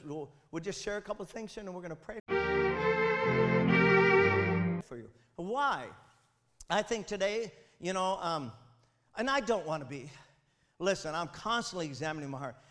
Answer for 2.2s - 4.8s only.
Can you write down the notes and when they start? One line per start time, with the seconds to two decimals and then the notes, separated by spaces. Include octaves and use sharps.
2.32 D#2 D3 F3 G4 A#4
2.78 A4 C5
3.23 D2 C3 F3
3.70 G4 A#4
4.16 G2 F3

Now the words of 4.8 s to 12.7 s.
for you. Why? I think today, you know, um, and I don't want to be, listen, I'm constantly examining my heart.